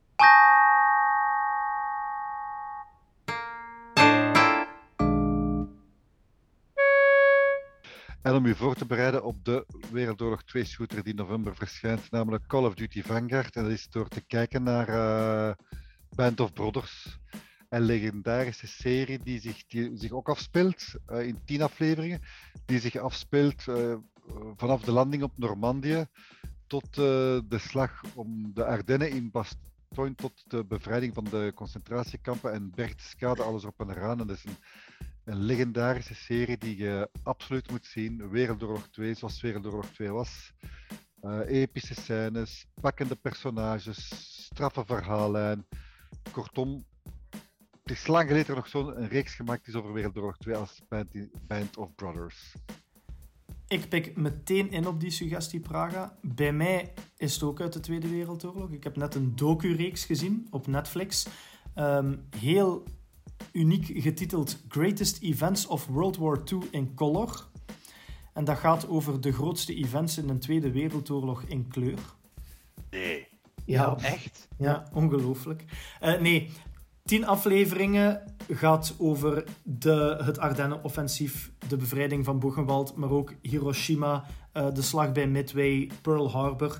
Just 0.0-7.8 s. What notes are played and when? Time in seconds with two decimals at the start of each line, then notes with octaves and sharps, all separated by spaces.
0.19 G#5 A5 C#6 D#6 G6 A#6
3.28 A#3
3.97 A2 D4 C5 C#5 D#5 A5
4.35 A#3 E4 F4 G5 A5
4.99 B1 D#3 G#3 D4 F5 D6
6.78 C#5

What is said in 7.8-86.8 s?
En om u voor te bereiden op de Wereldoorlog 2 shooter die in november verschijnt, namelijk Call of Duty Vanguard. En dat is door te kijken naar eh, Band of Brothers. Een legendarische serie die zich, zich ook afspeelt eh, in tien afleveringen. Die zich afspeelt eh, vanaf de landing op Normandië tot de slag om de Ardennen in Bastogne, tot de bevrijding van de concentratiekampen en Berchtesgade, alles op en eraan. En dat is een, een legendarische serie die je absoluut moet zien. Wereldoorlog 2, zoals Wereldoorlog 2 was. Eh, epische scènes, pakkende personages, straffe verhaallijn. Kortom, het is lang geleden nog zo'n reeks gemaakt is over Wereldoorlog 2 als Band, Band of Brothers. Ik pik meteen in op die suggestie, Praga. Bij mij is het ook uit de Tweede Wereldoorlog. Ik heb net een docu-reeks gezien op Netflix. Ehm, heel uniek getiteld Greatest Events of World War II in Color. En dat gaat over de grootste events in de Tweede Wereldoorlog in kleur. Nee, Ja, echt? Ja, ongelooflijk. Eh, nee, tien afleveringen gaat over de, het Ardennen-offensief, de bevrijding van Buchenwald, maar ook Hiroshima, eh, de slag bij Midway, Pearl Harbor.